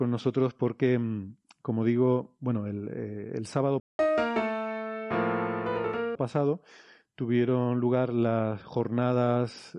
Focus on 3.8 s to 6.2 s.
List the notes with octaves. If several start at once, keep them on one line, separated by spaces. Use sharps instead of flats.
D#4 D#5
A#3 A#4
A3 A4
A2 F3 A#3
B4
A#4
A4
A#3 A#4